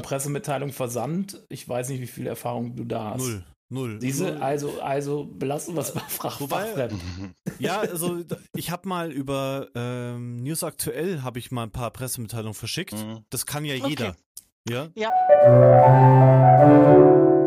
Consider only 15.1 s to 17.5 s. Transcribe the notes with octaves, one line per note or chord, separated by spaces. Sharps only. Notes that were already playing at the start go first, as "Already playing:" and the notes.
Already playing: F#5
D5
B2 D5
C5
E5
F#5
C3 A5
G5
A5
G5
E5
F#5
E5
D3 D5
C5
F#4
E4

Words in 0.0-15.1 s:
Pressemitteilung Versand, ich weiß nicht, wie viel Erfahrung du da hast. null, null. Diese, null. also, also belassen wir es bei Fach, Wobei-. Ja, also ich habe mal über ähm, News Aktuell habe ich mal ein paar Pressemitteilungen verschickt. Mhm. Das kann ja Okay. jeder. Ja, Ja.